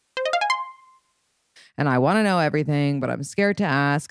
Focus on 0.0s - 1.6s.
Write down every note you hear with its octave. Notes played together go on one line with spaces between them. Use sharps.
C5
D#5
F5
G#5
C6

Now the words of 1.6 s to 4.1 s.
And I want to know everything, but I'm scared to ask.